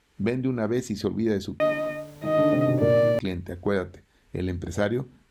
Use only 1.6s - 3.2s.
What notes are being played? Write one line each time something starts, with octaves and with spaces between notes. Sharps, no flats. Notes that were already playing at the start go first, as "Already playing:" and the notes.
Already playing: D3 D4 D#5
D#3 D#4 D#5
D3 D4
C3 C4
B2 B3
A#2 A#3 D5